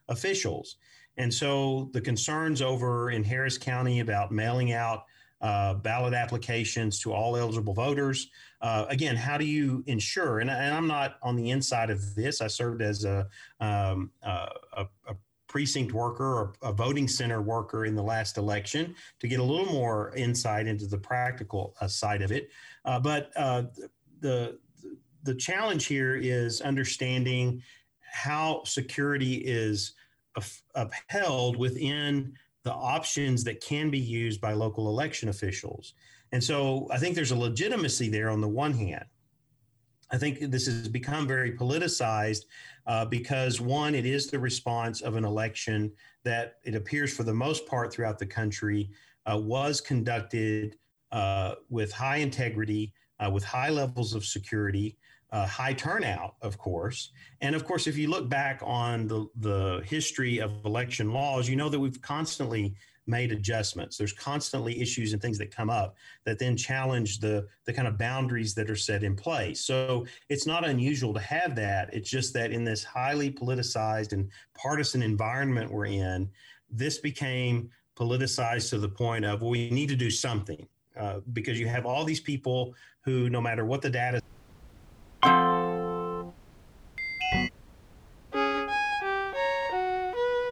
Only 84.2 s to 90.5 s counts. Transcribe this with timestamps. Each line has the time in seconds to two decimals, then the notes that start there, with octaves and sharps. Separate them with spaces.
85.23 F3 C4 A4 F#5 C6
86.98 C7
87.21 F#5 D#7 E7 F#7
87.32 G1 F#3 B3 B6
88.33 C#4 G#4
88.69 G#5
89.02 G4
89.35 C#5 A#5
89.72 F#4
90.15 B4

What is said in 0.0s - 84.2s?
officials. And so the concerns over in Harris County about mailing out uh, ballot applications to all eligible voters. Uh, again, how do you ensure? And, and, I'm not on the inside of this. I served as a, um, a, a precinct worker or a voting center worker in the last election to get a little more insight into the practical uh, side of it. Uh, but uh, the the challenge here is understanding how security is upheld within the options that can be used by local election officials. And so I think there's a legitimacy there on the one hand. I think this has become very politicized uh, because, one, it is the response of an election that it appears for the most part throughout the country uh, was conducted uh, with high integrity, uh, with high levels of security, uh, high turnout, of course. And of course, if you look back on the, the history of election laws, you know that we've constantly made adjustments. There's constantly issues and things that come up that then challenge the, the kind of boundaries that are set in place. So it's not unusual to have that. It's just that in this highly politicized and partisan environment we're in, this became politicized to the point of, well, we need to do something. Uh, because you have all these people who, no matter what the data